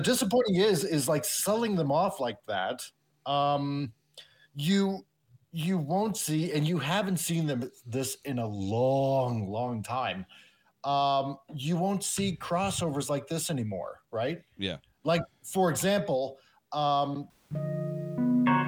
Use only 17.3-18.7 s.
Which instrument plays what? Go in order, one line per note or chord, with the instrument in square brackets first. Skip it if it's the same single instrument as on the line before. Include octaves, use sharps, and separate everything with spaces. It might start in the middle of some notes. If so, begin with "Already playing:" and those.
[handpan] D3 F3 D#5
[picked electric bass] B3
[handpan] D3 [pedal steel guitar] F#4 C5 C#5 [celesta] A#5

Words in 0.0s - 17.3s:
disappointing is is like selling them off like that um you you won't see and you haven't seen them this in a long long time um you won't see crossovers like this anymore right Yeah. like for example um